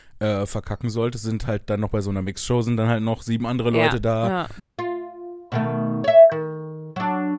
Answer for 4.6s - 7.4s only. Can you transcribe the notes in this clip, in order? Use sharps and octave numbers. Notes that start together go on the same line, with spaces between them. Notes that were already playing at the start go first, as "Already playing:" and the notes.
F4
B2 D#3 A3
C#5 E5
D#3
F#3 D4